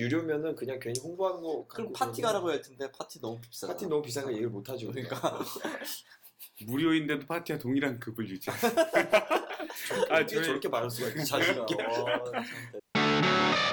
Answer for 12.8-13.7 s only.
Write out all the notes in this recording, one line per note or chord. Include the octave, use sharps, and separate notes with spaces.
D3 A3
D2 F#3
D5 D#5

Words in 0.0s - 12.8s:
유료면은 그냥 괜히 홍보하는 거. 그럼 같고 파티 가라고 할 텐데, 파티 너무 비싸. 파티 너무 비싸니까 얘기를 못 하죠. 그러니까. 무료인데도 파티와 동일한 급을 유지하죠. 아, 어떻게 저희, 저렇게 말할 수가 있지? 자기가. 자신있게. 어, 참